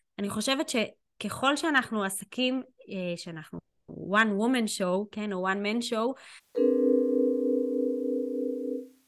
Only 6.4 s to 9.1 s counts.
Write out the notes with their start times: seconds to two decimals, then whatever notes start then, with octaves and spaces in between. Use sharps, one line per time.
6.55 C4 D4 G#4 A#4 B4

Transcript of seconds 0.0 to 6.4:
אני חושבת שככל שאנחנו עסקים, אה, שאנחנו one woman show, כן, או one man show,